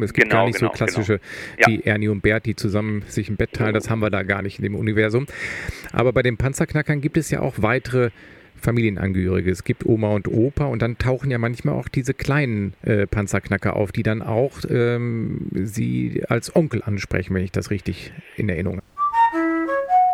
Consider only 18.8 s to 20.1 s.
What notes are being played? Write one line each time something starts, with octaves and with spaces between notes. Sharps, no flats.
D6
A#5
E4
C#5
F#5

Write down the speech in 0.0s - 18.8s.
Es gibt genau, gar nicht genau, so klassische genau. wie ja. Ernie und Bert, die zusammen sich ein Bett teilen. Das haben wir da gar nicht in dem Universum. Aber bei den Panzerknackern gibt es ja auch weitere Familienangehörige. Es gibt Oma und Opa und dann tauchen ja manchmal auch diese kleinen äh, Panzerknacker auf, die dann auch ähm, sie als Onkel ansprechen, wenn ich das richtig in Erinnerung